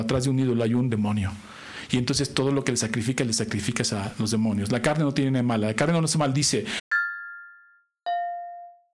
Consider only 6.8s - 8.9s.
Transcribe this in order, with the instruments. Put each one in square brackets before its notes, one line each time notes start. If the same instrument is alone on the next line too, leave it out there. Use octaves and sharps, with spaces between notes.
[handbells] F6 G#6 A6
F5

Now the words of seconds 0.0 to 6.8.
atrás de un ídolo hay un demonio. Y entonces todo lo que le sacrifica, le sacrificas a los demonios. La carne no tiene nada mala, la carne no se maldice,